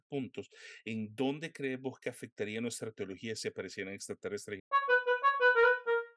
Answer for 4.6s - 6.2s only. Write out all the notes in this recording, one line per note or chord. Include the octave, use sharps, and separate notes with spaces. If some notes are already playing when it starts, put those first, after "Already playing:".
C#5
B4
B4
C#5
B4
A#4
B4
A#4